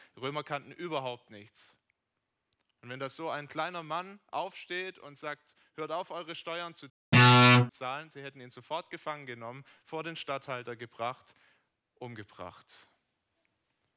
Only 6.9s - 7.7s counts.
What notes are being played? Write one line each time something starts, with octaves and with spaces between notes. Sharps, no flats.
B2